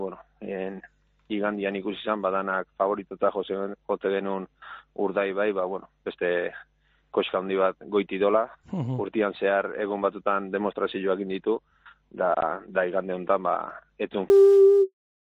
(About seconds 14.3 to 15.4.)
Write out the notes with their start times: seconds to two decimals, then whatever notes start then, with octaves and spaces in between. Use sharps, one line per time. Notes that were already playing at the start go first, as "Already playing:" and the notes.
Already playing: G4